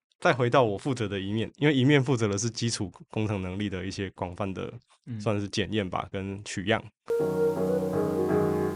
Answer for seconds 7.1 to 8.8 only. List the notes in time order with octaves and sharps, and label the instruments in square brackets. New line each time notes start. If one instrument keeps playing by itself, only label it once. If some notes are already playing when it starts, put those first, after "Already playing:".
Already playing: [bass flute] A#4
[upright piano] F#2 D#3 F#3
F#2 D#3 F#3
[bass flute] B4
A#4
[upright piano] F#2 D#3 G#3 [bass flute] A#4
[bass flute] A#4
F#4
[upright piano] F#2 D#3 G#3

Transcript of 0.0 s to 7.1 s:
再回到我负责的一面，因为一面负责的是基础工程能力的一些广泛的，算是检验吧，跟取样，